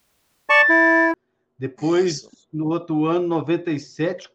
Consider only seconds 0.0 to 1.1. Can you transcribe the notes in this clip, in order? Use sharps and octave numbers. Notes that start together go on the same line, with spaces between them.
D5 A5 C#6 A6
E4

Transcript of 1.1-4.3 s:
Depois, Isso. no outro ano, 97,